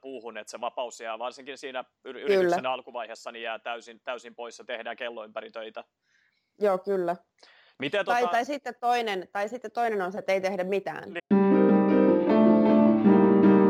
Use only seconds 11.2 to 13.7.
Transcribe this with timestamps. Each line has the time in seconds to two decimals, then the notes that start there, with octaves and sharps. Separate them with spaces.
11.31 G3
11.50 C4 D#4 A#4
11.69 G3
11.88 C4 D#4 A#4
12.08 F3
12.27 A3 D4
12.46 F3
12.65 A3 D4
12.85 A2
13.04 G3 A#3 D#4
13.24 A2
13.43 G3 A#3 D#4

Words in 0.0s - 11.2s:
puuhun, että se vapaus jää varsinkin siinä yrityksen kyllä. alkuvaiheessa niin jää täysin, täysin pois ja tehdään kello ympäri töitä. Joo, kyllä. Miten, tai, tota... tai, sitten toinen, tai sitten toinen on se, että ei tehdä mitään, niin.